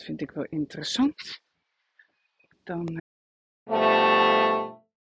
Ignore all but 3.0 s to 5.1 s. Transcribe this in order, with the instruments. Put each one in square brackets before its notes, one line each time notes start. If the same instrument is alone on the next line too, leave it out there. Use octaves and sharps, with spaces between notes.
[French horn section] G2 B2 F3 A3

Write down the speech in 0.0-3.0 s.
vind ik wel interessant. Dan